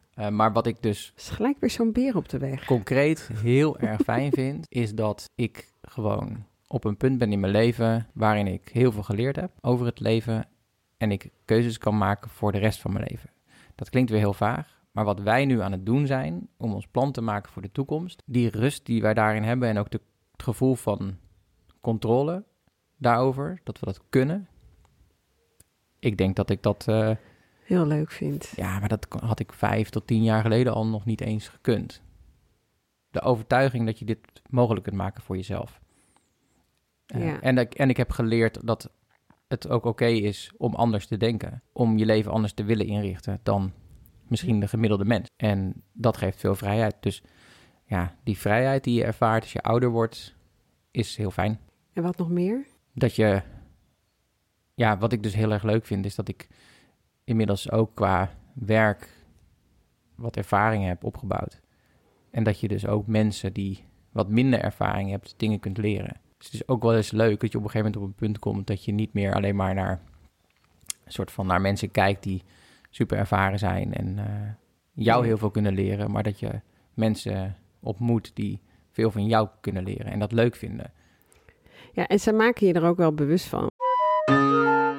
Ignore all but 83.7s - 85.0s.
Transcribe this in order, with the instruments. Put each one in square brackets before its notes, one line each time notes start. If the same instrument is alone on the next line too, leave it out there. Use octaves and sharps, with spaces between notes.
[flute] C5 [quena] B5
[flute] D#5
[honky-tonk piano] C#3 A6 [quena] D#6
[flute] A#4
[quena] A5